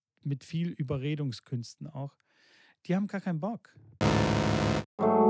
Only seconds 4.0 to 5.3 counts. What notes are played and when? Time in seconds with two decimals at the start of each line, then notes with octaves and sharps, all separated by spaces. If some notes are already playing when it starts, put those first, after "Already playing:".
4.01 A1 D2 G#2
4.99 G#2 F#3 A3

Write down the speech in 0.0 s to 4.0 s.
mit viel Überredungskünsten auch, die haben gar keinen Bock.